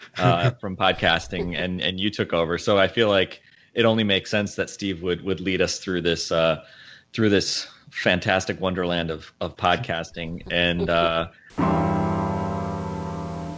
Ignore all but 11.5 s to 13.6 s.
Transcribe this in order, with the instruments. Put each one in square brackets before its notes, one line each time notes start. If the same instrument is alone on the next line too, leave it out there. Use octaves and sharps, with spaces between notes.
[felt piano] E1 G2 E3 G3 E5 C6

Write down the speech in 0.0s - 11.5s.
uh, from podcasting, and and you took over. So I feel like it only makes sense that Steve would would lead us through this uh, through this fantastic wonderland of of podcasting, and uh,